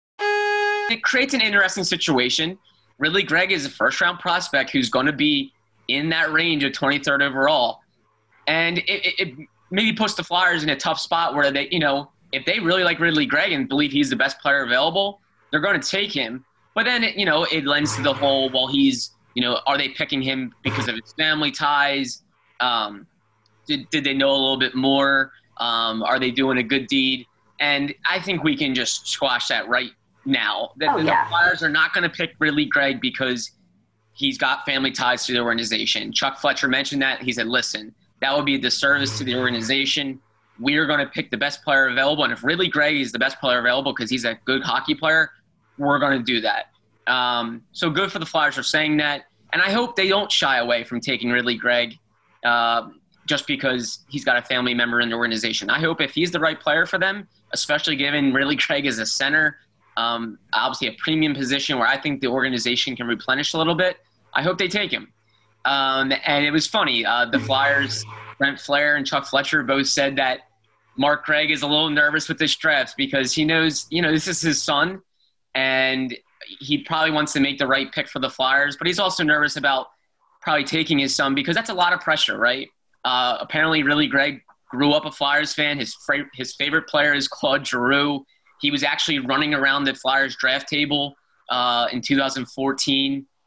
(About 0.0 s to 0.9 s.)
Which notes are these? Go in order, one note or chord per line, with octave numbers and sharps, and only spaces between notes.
G#4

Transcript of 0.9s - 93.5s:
it creates an interesting situation. Ridly Greig is a first round prospect who's going to be in that range of 23rd overall. And it, it, it maybe puts the Flyers in a tough spot where they, you know, if they really like Ridly Greig and believe he's the best player available, they're going to take him. But then, it, you know, it lends to the whole, well, he's, you know, are they picking him because of his family ties? Um, did, did they know a little bit more? Um, are they doing a good deed? And I think we can just squash that right now. The, oh, yeah. the Flyers are not going to pick Ridly Greig because he's got family ties to the organization. Chuck Fletcher mentioned that. He said, listen, that would be a disservice to the organization. We are going to pick the best player available. And if Ridly Greig is the best player available because he's a good hockey player, we're going to do that. Um, so good for the Flyers for saying that. And I hope they don't shy away from taking Ridly Greig uh, just because he's got a family member in the organization. I hope if he's the right player for them, especially given Ridly Greig is a center, um, obviously a premium position where I think the organization can replenish a little bit, I hope they take him. Um, and it was funny. Uh, the Flyers, Brent Flahr and Chuck Fletcher both said that Mark Greig is a little nervous with this draft because he knows, you know, this is his son, and he probably wants to make the right pick for the Flyers, but he's also nervous about probably taking his son because that's a lot of pressure, right? Uh, apparently, really, Greig grew up a Flyers fan. His his favorite player is Claude Giroux. He was actually running around the Flyers draft table uh, in 2014